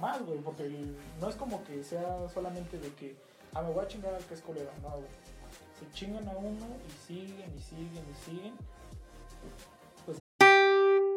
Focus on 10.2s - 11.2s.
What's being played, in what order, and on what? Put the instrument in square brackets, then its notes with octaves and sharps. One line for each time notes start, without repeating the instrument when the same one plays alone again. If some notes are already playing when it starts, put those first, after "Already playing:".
[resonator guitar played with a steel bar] G4